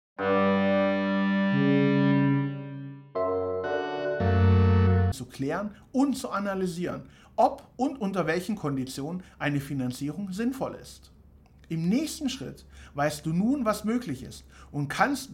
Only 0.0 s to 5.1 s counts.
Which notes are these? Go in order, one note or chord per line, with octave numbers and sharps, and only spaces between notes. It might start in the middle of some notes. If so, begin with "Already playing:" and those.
G2 G3
C#3
F#2 A#4 E5 C6
D3 F#4
F#2 F#3 A3 A#3